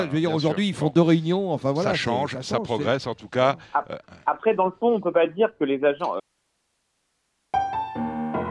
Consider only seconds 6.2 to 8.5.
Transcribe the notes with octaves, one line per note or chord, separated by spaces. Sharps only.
G5
A5
D#2
F1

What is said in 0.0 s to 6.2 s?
ça, je veux dire, aujourd'hui, ils font deux réunions. Enfin voilà. ça change, ça, change, progresse en tout cas. Euh, Après, dans le fond, on peut pas dire que les agents.